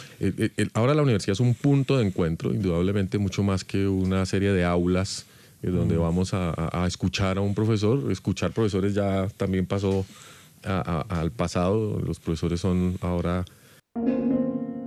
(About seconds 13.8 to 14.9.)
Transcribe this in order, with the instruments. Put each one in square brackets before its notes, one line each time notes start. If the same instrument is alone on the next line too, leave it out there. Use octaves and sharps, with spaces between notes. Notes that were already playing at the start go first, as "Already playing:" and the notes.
[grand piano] A#3
C#4
C4
B3
C4
C4